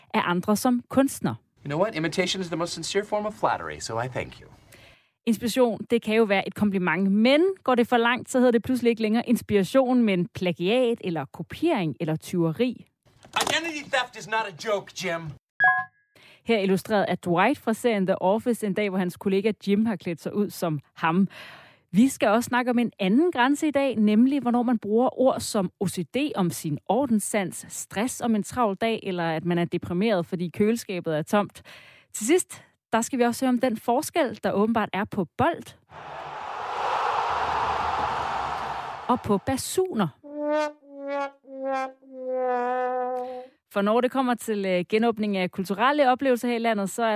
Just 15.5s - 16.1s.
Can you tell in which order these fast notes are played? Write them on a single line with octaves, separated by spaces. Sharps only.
G#6 F#5 C6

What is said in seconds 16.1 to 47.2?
Her illustreret af Dwight fra serien The Office, en dag, hvor hans kollega Jim har klædt sig ud som ham. Vi skal også snakke om en anden grænse i dag, nemlig hvornår man bruger ord som OCD om sin ordenssans, stress om en travl dag, eller at man er deprimeret, fordi køleskabet er tomt. Til sidst, der skal vi også høre om den forskel, der åbenbart er på bold og på basuner. For når det kommer til øh, genåbning af kulturelle oplevelser her i landet, så er